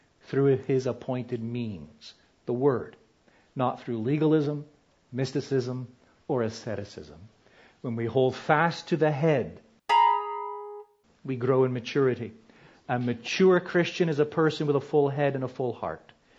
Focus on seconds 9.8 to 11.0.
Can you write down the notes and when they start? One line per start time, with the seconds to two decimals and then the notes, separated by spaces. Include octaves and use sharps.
9.89 G#4 A#5 B5